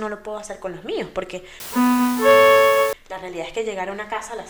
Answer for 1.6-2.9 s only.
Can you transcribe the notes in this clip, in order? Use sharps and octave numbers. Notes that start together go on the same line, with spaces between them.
B3
A4 C#5